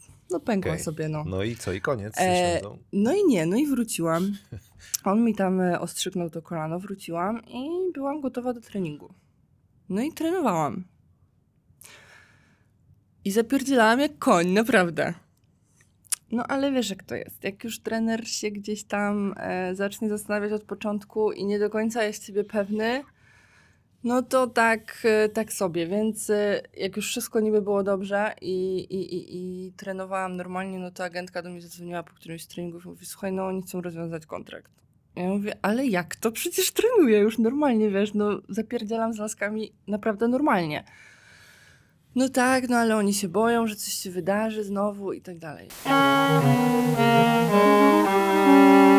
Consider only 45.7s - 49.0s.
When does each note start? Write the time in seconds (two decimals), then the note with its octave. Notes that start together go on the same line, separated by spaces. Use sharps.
45.86 D#3 C#4
46.00 C#3
46.14 D#3
46.27 D#3
46.41 C#3 B3
46.55 D#3
46.69 D#3
46.82 D#3
46.95 C#3 A#3
47.10 C#3
47.16 E3
47.23 D#3
47.37 E3
47.50 G3 G#3
47.64 C#4
47.77 C#4
47.91 D#4
48.05 G3 G4
48.18 E4
48.32 D#4
48.45 C#4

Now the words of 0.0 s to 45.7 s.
no pękła Okej. sobie, no. No i co, i koniec E, śledzą. no i nie, no i wróciłam. On mi tam e, ostrzygnął to kolano, wróciłam i byłam gotowa do treningu. No i trenowałam. I zapierdzielałam jak koń, naprawdę. No ale wiesz jak to jest. Jak już trener się gdzieś tam e, zacznie zastanawiać od początku i nie do końca jest siebie pewny, no to tak, e, tak sobie. Więc e, jak już wszystko niby było dobrze i, i, i, i trenowałam normalnie, no to agentka do mnie zadzwoniła po którymś z treningów i mówi, słuchaj, no oni chcą rozwiązać kontrakt. Ja mówię, ale jak to? Przecież trenuję już normalnie, wiesz, no zapierdzielam z laskami naprawdę normalnie. No tak, no ale oni się boją, że coś się wydarzy znowu i tak dalej.